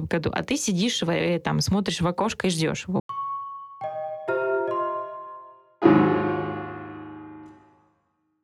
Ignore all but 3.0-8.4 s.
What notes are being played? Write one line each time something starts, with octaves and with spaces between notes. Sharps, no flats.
C#6
D#5 G5
F4 G4 C5 E5 A#5 F6
D#5 C6
D#2 G#2 D#3 F#3 F4 G#4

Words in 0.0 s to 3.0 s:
году, а ты сидишь и э, там смотришь в окошко и ждешь его.